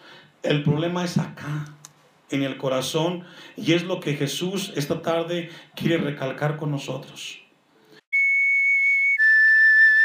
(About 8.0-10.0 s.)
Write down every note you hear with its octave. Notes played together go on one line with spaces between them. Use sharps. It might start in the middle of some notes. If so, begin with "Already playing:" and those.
C#7
A6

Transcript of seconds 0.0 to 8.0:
El problema es acá, en el corazón, y es lo que Jesús esta tarde quiere recalcar con nosotros.